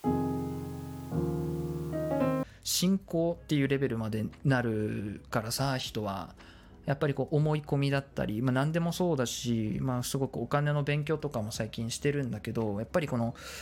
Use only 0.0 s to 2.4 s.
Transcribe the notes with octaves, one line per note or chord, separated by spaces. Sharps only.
F2 C3 D#3 G#4
D#2 C#3 F3
D#4
C#4
D#3 C4